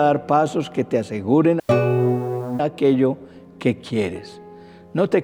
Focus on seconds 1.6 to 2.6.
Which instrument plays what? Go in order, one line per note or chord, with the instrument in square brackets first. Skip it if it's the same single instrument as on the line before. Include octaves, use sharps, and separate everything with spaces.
[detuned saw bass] B2 [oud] F#4 G#4 D5